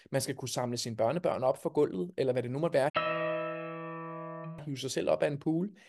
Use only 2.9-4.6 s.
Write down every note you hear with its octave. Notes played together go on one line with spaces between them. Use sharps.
E3 D#5 E6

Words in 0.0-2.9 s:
man skal kunne samle sine børnebørn op for gulvet, eller hvad det nu måtte være,